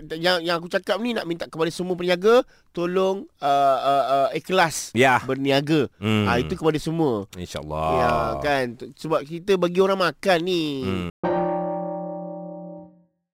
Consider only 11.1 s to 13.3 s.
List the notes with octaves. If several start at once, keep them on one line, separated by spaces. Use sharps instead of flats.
F3 D#4 C#5 D5 G5 A#5